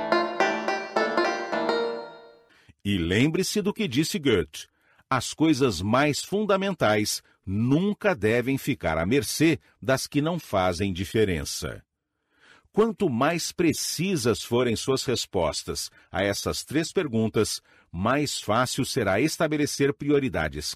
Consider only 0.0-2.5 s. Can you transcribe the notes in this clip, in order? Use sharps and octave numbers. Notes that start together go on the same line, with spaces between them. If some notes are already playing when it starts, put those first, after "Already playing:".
Already playing: E3 A3 D4
F4
E3 A3 D4 G4
G4
E3 A#3 D4 A4
F4
G4
E3 A#3 D4
A#4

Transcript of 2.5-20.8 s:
E lembre-se do que disse Goethe: as coisas mais fundamentais nunca devem ficar à mercê das que não fazem diferença. Quanto mais precisas forem suas respostas a essas três perguntas, mais fácil será estabelecer prioridades